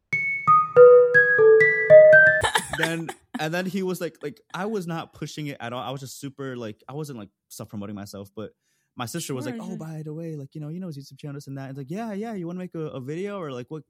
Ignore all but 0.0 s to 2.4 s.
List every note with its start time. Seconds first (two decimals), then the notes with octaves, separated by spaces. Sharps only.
0.13 C#7
0.47 D#6
0.77 B4
1.14 G#6
1.38 A4
1.61 B6
1.90 D#5
2.13 G6
2.27 A6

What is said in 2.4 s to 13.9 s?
then and then he was like, like I was not pushing it at all. I was just super like I wasn't like self promoting myself, but my sister was like, "Oh, mm-hmm. by the way, like you know, you know his YouTube channel, this and that." It's like, "Yeah, yeah, you want to make a, a video or like what?